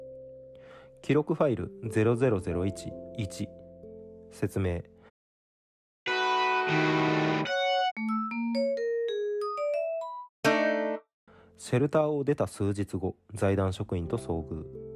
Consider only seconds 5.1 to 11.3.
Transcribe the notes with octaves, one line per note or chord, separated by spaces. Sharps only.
A3 D#4 F#4 B4
A2 D#3 G3
C#5 F#5
A3
E6
A#3
C#5
A#4
G#4
D#6
D5
E5
B5
A3 D4 D#4